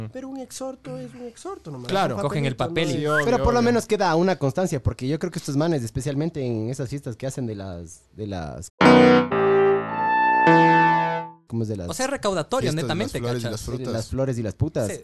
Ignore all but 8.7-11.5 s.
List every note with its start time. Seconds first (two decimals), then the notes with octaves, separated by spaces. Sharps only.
8.81 F#2 D#3 B3 B4
9.31 A1 G4
9.90 B1 A5
10.47 E3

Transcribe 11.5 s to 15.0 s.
¿cómo es de las? O sea, es recaudatorio, Fiestas de las netamente, flores y ¿cachas? las frutas. las flores y las putas. Sí.